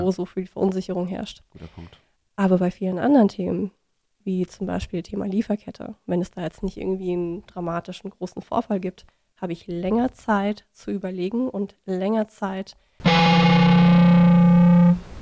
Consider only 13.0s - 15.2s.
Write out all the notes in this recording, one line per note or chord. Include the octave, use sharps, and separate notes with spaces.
F3 B4 G#5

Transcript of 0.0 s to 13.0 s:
wo so viel Verunsicherung herrscht. Guter Punkt. Aber bei vielen anderen Themen, wie zum Beispiel Thema Lieferkette, wenn es da jetzt nicht irgendwie einen dramatischen großen Vorfall gibt, habe ich länger Zeit zu überlegen und länger Zeit,